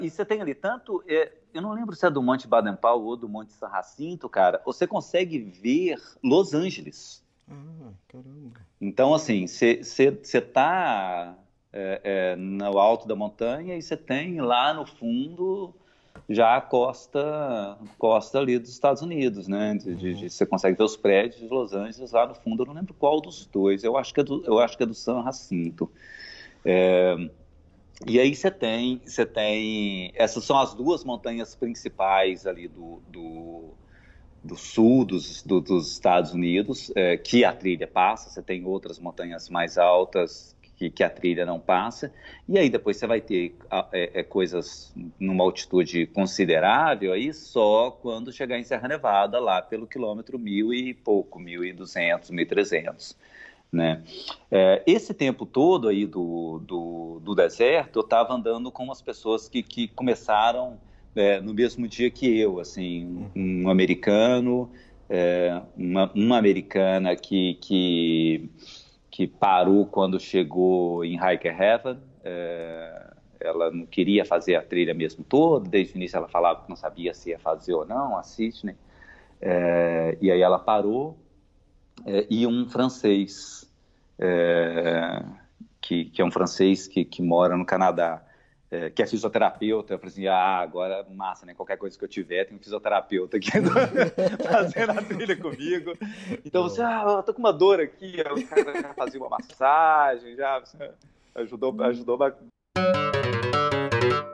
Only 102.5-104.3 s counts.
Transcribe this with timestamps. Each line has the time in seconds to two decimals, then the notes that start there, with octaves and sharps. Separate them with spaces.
102.76 F#3
102.94 D3
103.14 C#3
103.23 B2
103.33 A#2
103.43 B2
103.53 D3
103.72 C#3
103.92 A#2
104.01 B2
104.10 D3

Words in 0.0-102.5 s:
E você tem ali tanto. é, eu não lembro se é do Monte Baden-Powell ou do Monte San Jacinto, cara. Você consegue ver Los Angeles. Ah, caramba. Então, assim, você está é, é, no alto da montanha e você tem lá no fundo já a costa, costa ali dos Estados Unidos, né? De- de- de- Você consegue ver os prédios de Los Angeles lá no fundo. Eu não lembro qual dos dois. Eu acho que é do, eu acho que é do San Jacinto. É, e aí você tem, você tem, essas são as duas montanhas principais ali do, do, do sul dos, do- dos Estados Unidos, é, que a trilha passa, você tem outras montanhas mais altas que, que a trilha não passa, e aí depois você vai ter é, é, coisas numa altitude considerável aí só quando chegar em Serra Nevada, lá pelo quilômetro mil e pouco, mil e duzentos, mil e trezentos, né? É, esse tempo todo aí do, do, do deserto, eu estava andando com umas pessoas que, que começaram é, no mesmo dia que eu, assim, um, um americano, é, uma, uma americana que, que, que parou quando chegou em Hiker Heaven, é, ela não queria fazer a trilha mesmo toda, desde o início ela falava que não sabia se ia fazer ou não, a Sydney, é, e aí ela parou, é, e um francês, é, que, que é um francês que, que mora no Canadá, é, que é fisioterapeuta, eu falei assim, ah, agora massa, né? Qualquer coisa que eu tiver, tem um fisioterapeuta aqui fazendo a trilha comigo. Então você, ah, eu tô com uma dor aqui, o cara já fazia uma massagem, já ajudou, ajudou